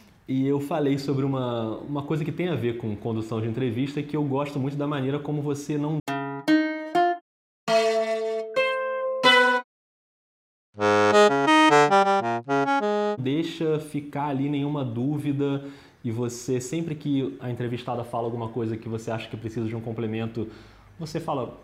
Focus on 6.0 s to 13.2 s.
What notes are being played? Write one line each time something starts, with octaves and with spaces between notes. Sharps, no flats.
C#3
D#4
F4
A3
C5
B3 B4
G#2
G#3
C#3
D#4
D3
G3
G3
A#2
C#3
C#4
G#3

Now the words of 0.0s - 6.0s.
e eu falei sobre uma, uma coisa que tem a ver com condução de entrevista que eu gosto muito da maneira como você não